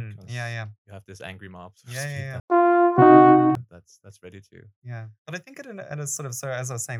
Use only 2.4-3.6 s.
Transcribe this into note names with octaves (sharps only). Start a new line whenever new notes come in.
F4
C3 D#4 F#4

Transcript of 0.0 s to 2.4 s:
Mm, yeah, yeah. You have this angry mob, so Yeah, yeah, yeah.